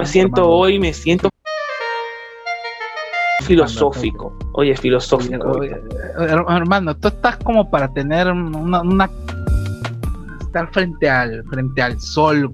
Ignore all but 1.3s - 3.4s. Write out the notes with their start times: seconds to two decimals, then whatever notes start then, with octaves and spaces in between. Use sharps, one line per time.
1.46 D#5
1.58 D5
1.69 C5
1.80 A#4
2.47 F5
2.64 A#4
2.80 A4
2.96 D#5
3.13 F5